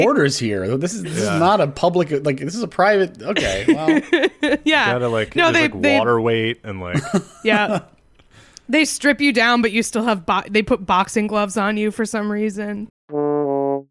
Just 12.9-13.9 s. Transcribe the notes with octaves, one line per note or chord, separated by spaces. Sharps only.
D3
C#3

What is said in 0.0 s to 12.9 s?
reporters here? This is this Yeah. is not a public. Like, this is a private. Okay, well, yeah. Gotta like no, they like they water weight and like yeah. They strip you down, but you still have. Bo- they put boxing gloves on you for some reason.